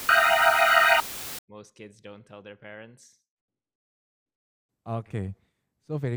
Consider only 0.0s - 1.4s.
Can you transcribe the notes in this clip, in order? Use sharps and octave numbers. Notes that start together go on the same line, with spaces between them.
E5 F5 G5 A#5 D#6 F#6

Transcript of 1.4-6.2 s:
most kids don't tell their parents. Oke, so very